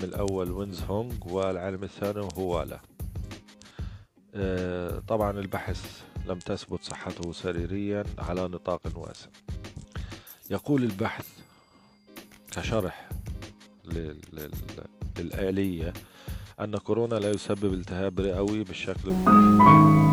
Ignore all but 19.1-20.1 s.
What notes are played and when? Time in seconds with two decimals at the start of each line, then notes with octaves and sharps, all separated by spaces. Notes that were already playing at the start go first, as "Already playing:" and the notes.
Already playing: F#3
19.26 G#2 D#6
19.59 B5
19.66 D#3 C#6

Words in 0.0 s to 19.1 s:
الأول وينز هونغ والعالم الثاني هوالا طبعا البحث لم تثبت صحته سريريا على نطاق واسع. يقول البحث كشرح للآلية أن كورونا لا يسبب التهاب رئوي بالشكل